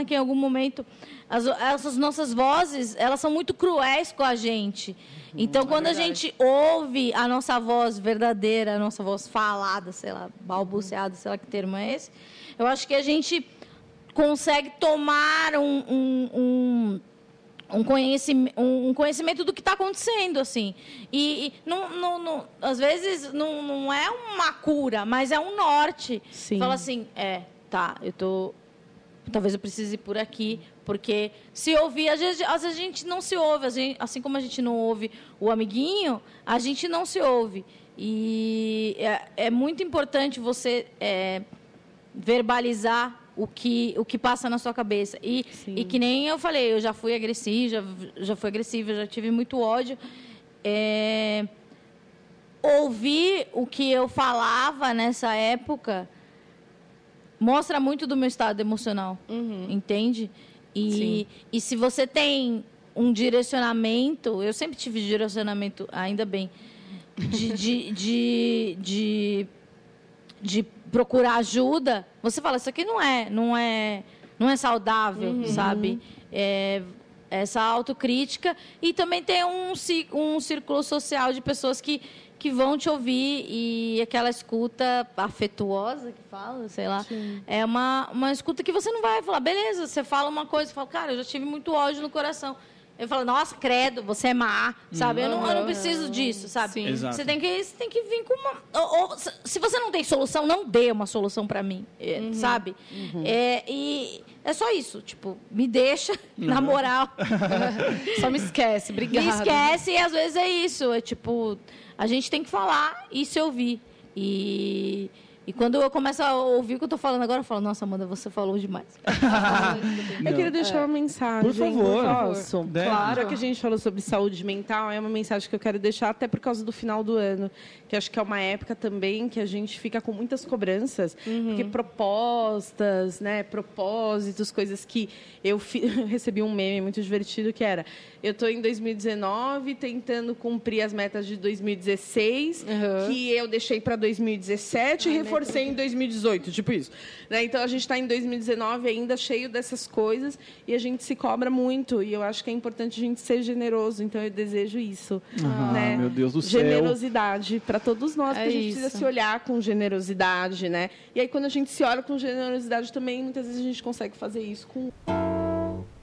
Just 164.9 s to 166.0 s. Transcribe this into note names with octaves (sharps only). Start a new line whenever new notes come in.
F#2 E4 A4 F5